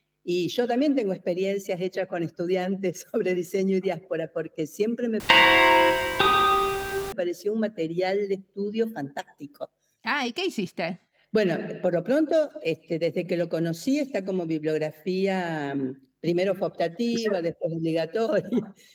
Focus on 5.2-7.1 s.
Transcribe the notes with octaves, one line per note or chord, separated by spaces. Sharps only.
E4 F#4 C5 A#5
G4 D#6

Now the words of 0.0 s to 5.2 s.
y yo también tengo experiencias hechas con estudiantes sobre diseño y diáspora, porque siempre me